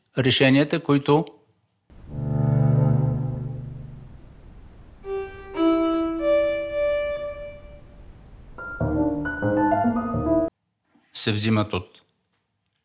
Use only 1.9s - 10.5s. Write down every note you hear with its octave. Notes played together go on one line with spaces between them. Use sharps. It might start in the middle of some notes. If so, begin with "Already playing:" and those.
D2 B2
G4
E4
D5
D5
F6
D#2
D4
F#6
G#2
A5
F5
A#3
D#6
D#2
E4